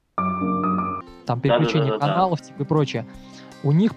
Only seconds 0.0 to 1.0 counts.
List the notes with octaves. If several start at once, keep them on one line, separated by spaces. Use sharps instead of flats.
F#2 D6
C#3 F#3 A#3 D4
F#2 D#6
D6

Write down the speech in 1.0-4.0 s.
Там переключение Да-да-да-да-да. каналов типа, и прочее. У них